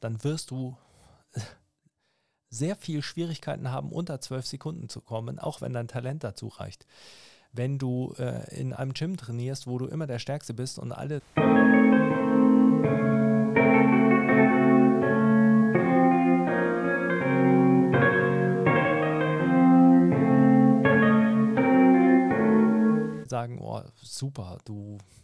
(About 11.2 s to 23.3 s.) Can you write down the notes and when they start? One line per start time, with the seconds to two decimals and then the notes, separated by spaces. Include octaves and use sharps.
11.37 D#3 A3 C4 D#5
11.56 C#5
11.74 C#5
11.92 C5
12.10 D#3 A3 C4
12.84 C#3 A3 C#4
13.56 C#3 A3 C4 A#4
13.74 A4
13.92 F#4
14.11 F#4
14.29 C#3 A3 C4 F#4
14.38 A4
14.46 F#4
15.02 C#3 A3 C#4
15.75 F3 C4 F#4
16.11 F4
16.47 F3 A#3 C#4 D#4
16.84 C#4
17.10 C5
17.21 C#3 F#3 C4 A#4
17.93 C#3 F#3 A#3 C5
18.02 C#5
18.10 C5
18.66 D#3 A#3 C#4 C#5
18.76 C5
18.85 C#5
19.02 D#5
19.21 C5
19.39 F3 C4
20.12 C#3 A3 C4
20.85 C#3 A3 C#4 C#5
21.02 D#5
21.22 D#5
21.57 F#3 C4 A#4
21.94 F4
22.31 D#3 A3 C#4 F#4